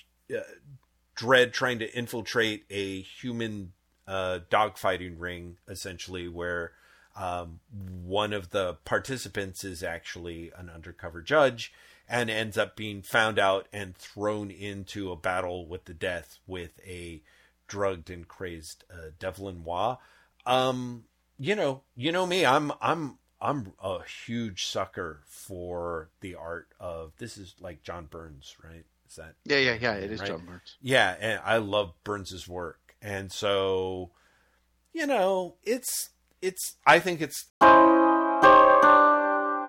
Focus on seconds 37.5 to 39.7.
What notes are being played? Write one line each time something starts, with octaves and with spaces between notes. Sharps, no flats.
C#4 E4 C5 D#5
D#4 G4 C5 C#5
D4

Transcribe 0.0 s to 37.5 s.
uh, Dredd trying to infiltrate a human uh, dogfighting ring, essentially, where um, one of the participants is actually an undercover judge and ends up being found out and thrown into a battle with the death with a drugged and crazed uh, Devlin Waugh. Um, you know, you know me. I'm I'm I'm a huge sucker for the art of this is like John Burns, right? Is that Yeah, yeah, yeah. It is Right. John Burns. yeah, and I love Burns's work, and so you know, it's it's. I think it's.